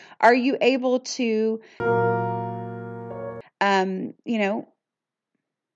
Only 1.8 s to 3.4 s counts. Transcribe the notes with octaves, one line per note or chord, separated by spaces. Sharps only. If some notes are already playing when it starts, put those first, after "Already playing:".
Already playing: A#2 F#3 A#3 A#4
C#5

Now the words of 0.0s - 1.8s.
Are you able to